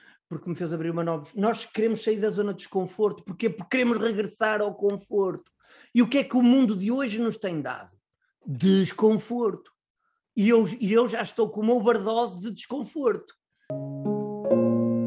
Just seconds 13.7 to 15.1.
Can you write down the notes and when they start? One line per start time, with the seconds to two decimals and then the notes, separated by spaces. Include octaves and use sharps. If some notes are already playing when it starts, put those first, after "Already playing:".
Already playing: C#3 D#5
14.05 G#3
14.44 C#5
14.50 A#2 C5